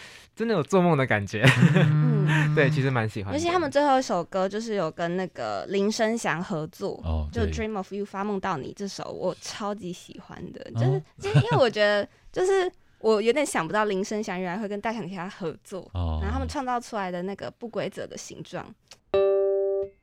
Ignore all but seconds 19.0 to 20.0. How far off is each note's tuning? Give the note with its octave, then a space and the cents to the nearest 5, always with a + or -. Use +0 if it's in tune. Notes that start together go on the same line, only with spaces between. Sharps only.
G4 +0 D5 +0